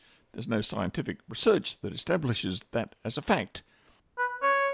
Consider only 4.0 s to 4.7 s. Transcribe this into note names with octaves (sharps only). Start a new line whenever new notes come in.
B4
C#5